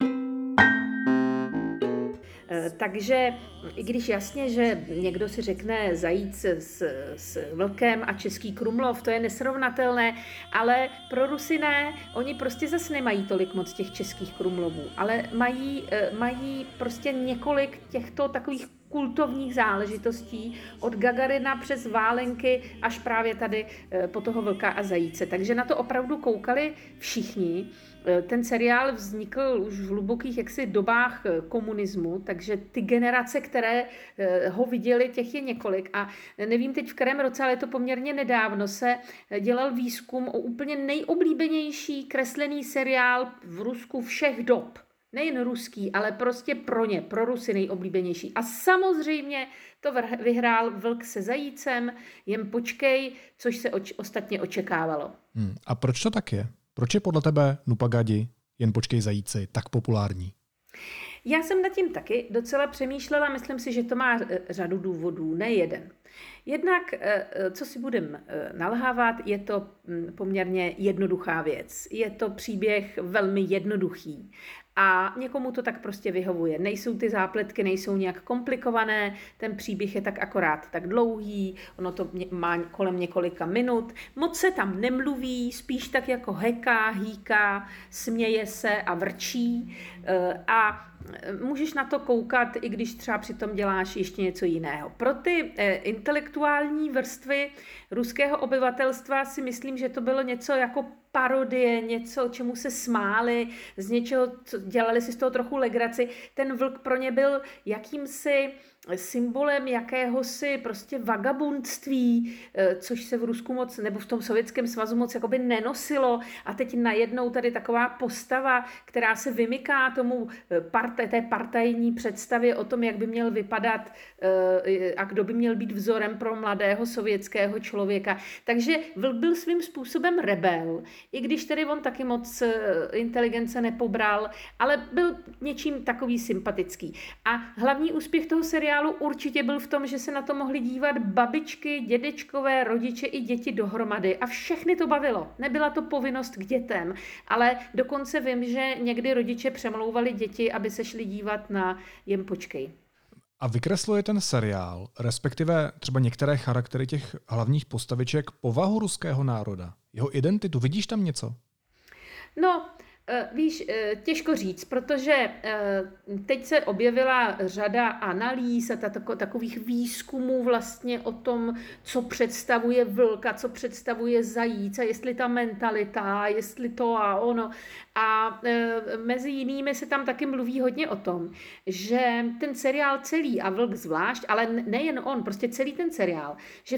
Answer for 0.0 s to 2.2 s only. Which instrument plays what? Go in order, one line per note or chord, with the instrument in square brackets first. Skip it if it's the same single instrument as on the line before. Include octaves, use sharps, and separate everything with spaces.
[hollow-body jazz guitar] C4 B4 C5
[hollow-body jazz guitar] A3 C4 [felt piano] G6 A#6
[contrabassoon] C3
A1
[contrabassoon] B2 [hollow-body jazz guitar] G#4 A4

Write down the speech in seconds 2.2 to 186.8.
Eh, takže i když jasně, že někdo si řekne zajít s, s vlkem a český Krumlov, to je nesrovnatelné, ale pro Rusy ne, oni prostě zase nemají tolik moc těch českých Krumlovů, ale mají, eh, mají prostě několik těchto takových kultovních záležitostí od Gagarina přes Válenky až právě tady eh, po toho vlka a zajíce. Takže na to opravdu koukali všichni. Eh, ten seriál vznikl už v hlubokých jaksi dobách eh, komunismu, takže ty generace, které ho viděli, těch je několik. A nevím teď v kterém roce, ale je to poměrně nedávno, se dělal výzkum o úplně nejoblíbenější kreslený seriál v Rusku všech dob nejen ruský, ale prostě pro ně, pro Rusy nejoblíbenější. A samozřejmě to vyhrál Vlk se zajícem, jen počkej, což se oč- ostatně očekávalo. Hmm. A proč to tak je? Proč je podle tebe Nupagadi, jen počkej zajíci, tak populární? Já jsem nad tím taky docela přemýšlela, myslím si, že to má e, řadu důvodů, ne jeden. Jednak, e, e, co si budeme nalhávat, je to poměrně jednoduchá věc. Je to příběh velmi jednoduchý a někomu to tak prostě vyhovuje. Nejsou ty zápletky, nejsou nějak komplikované, ten příběh je tak akorát tak dlouhý, ono to má kolem několika minut, moc se tam nemluví, spíš tak jako heká, hýká, směje se a vrčí e, a můžeš na to koukat, i když třeba přitom děláš ještě něco jiného. Pro ty eh, intelektuální vrstvy ruského obyvatelstva si myslím, že to bylo něco jako parodie, něco, čemu se smáli, z něčeho, co dělali si z toho trochu legraci. Ten vlk pro ně byl jakýmsi symbolem jakéhosi prostě vagabundství, eh, což se v Rusku moc, nebo v tom sovětském svazu moc jakoby nenosilo a teď najednou tady taková postava, která se vymyká tomu eh, parte, té partajní představě o tom, jak by měl vypadat eh, a kdo by měl být vzorem pro mladého sovětského člověka. Takže byl svým způsobem rebel, i když tedy on taky moc inteligence nepobral, ale byl něčím takový sympatický. A hlavní úspěch toho seriálu seriálu určitě byl v tom, že se na to mohli dívat babičky, dědečkové, rodiče i děti dohromady a všechny to bavilo. Nebyla to povinnost k dětem, ale dokonce vím, že někdy rodiče přemlouvali děti, aby se šli dívat na Jem počkej. A vykresluje ten seriál, respektive třeba některé charaktery těch hlavních postaviček, povahu ruského národa, jeho identitu. Vidíš tam něco? No, víš, eh, těžko říct, protože eh, teď se objevila řada analýz a takových výzkumů vlastně o tom, co představuje vlka, co představuje zajíc a jestli ta mentalita, jestli to a ono. A mezi jinými se tam taky mluví hodně o tom, že ten seriál celý a vlk zvlášť, ale nejen on, prostě celý ten seriál, že